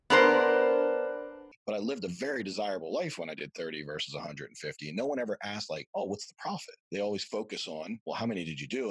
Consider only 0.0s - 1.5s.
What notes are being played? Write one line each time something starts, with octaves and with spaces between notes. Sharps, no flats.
B3 D4 A#4 C5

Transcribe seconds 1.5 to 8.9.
but I lived a very desirable life when I did 30 versus 150. And no one ever asked, like, oh, what's the profit? They always focus on, well, how many did you do?